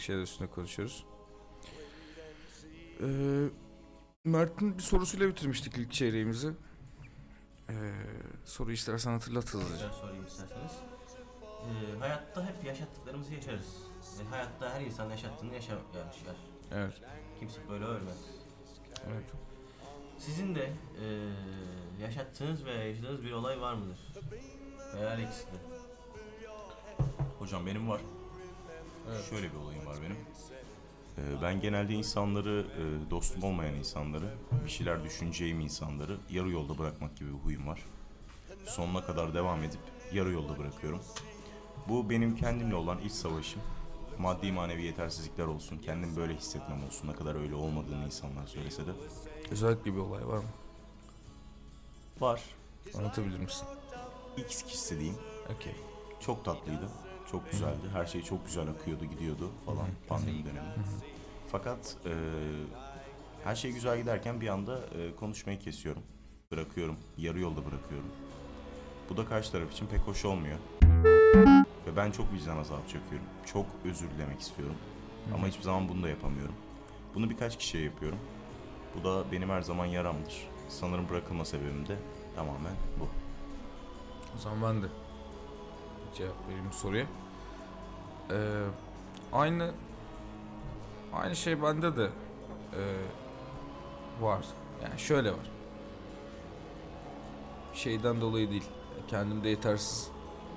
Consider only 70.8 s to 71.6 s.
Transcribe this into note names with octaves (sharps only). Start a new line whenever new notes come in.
E2
A4
G3
G3 C#4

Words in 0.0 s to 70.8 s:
şeyler üstüne konuşuyoruz. Ee, Mert'in bir sorusuyla bitirmiştik ilk çeyreğimizi. Ee, soruyu istersen hatırlat hızlıca. Sorayım isterseniz. Ee, hayatta hep yaşattıklarımızı yaşarız. Ve hayatta her insan yaşattığını yaşar. yaşar. Evet. Kimse böyle ölmez. Evet. Sizin de eee, yaşattığınız ve yaşadığınız bir olay var mıdır? Veya her ikisi de. Hocam benim var. Şöyle bir olayım var benim. Ee, Ben genelde insanları, e, dostum olmayan insanları, bir şeyler düşüneceğim insanları yarı yolda bırakmak gibi bir huyum var. Sonuna kadar devam edip yarı yolda bırakıyorum. Bu benim kendimle olan iç savaşım. Maddi manevi yetersizlikler olsun, kendimi böyle hissetmem olsun. Ne kadar öyle olmadığını insanlar söylese de. Özellikle bir olay var mı? Var. Anlatabilir misin? X kişisi diyeyim. Okey. Çok tatlıydı. Çok güzeldi. Her şey çok güzel akıyordu, gidiyordu falan pandemi dönemi. Fakat e, her şey güzel giderken bir anda e, konuşmayı kesiyorum. Bırakıyorum. Yarı yolda bırakıyorum. Bu da karşı taraf için pek hoş olmuyor.